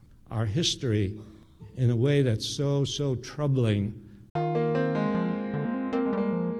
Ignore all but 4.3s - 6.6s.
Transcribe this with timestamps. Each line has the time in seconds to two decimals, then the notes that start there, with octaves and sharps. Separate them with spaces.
4.35 D#3 F4
4.55 A#3
4.75 C4
4.95 G#3
5.15 F3
5.54 D3
5.65 A#3
5.74 C4
5.93 A#3 C4
6.05 G#3
6.13 G3 A#3
6.32 F3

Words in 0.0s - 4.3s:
our history in a way that's so, so troubling,